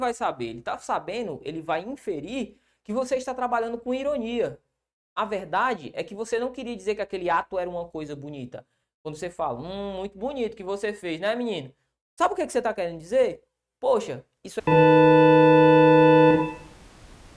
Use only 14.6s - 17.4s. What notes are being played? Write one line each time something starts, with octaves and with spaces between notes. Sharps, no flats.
D#3 B4 A5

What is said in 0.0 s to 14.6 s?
vai saber? Ele está sabendo, ele vai inferir que você está trabalhando com ironia. A verdade é que você não queria dizer que aquele ato era uma coisa bonita. Quando você fala, hum, muito bonito que você fez, né, menino? Sabe o que, é que você está querendo dizer? Poxa, isso